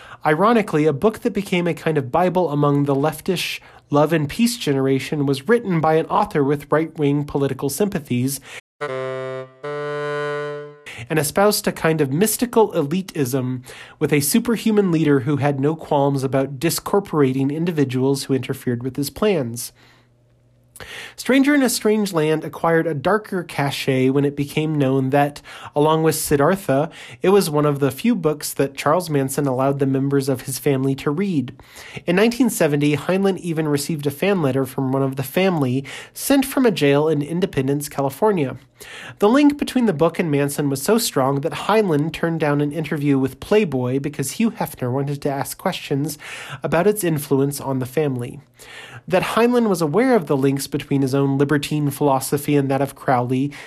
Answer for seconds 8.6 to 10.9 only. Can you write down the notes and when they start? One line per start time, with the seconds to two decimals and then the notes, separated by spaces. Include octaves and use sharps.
8.81 D3
8.88 C3
9.64 D3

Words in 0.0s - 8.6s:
Ironically, a book that became a kind of Bible among the leftish Love and Peace Generation was written by an author with right wing political sympathies